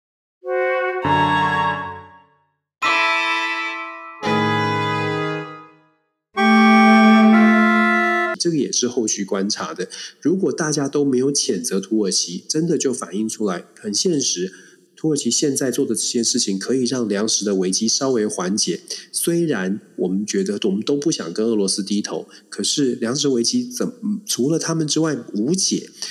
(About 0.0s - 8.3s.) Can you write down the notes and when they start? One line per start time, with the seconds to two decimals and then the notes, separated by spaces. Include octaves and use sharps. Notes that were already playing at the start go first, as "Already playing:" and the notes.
0.44 F#4 C5
1.04 F#2 D3 A5 A#5 C#6 G#6
2.82 E4 A4 C6 D6 E6 A#6 B6 D#7
4.23 A2 D#3 C#4 G#4 B4
6.37 A3 G4 C#6
7.33 F4 E5